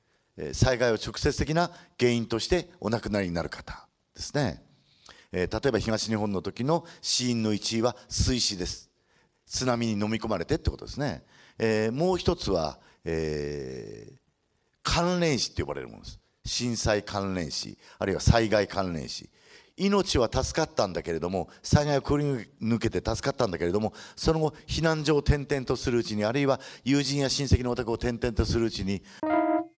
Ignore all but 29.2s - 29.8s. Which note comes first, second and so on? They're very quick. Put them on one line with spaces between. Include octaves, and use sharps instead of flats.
D#4 D#5 F5 E4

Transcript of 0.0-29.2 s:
えー、災害を直接的な原因としてお亡くなりになる方ですね。えー、例えば東日本の時の死因の1位は水死です。津波に飲み込まれてってことですね。えー、もう一つは、えー、関連死って呼ばれるものです。震災関連死、あるいは災害関連死。命は助かったんだけれども、災害をくり抜けて助かったんだけれども、その後、避難所を転々とするうちに、あるいは友人や親戚のお宅を転々とするうちに、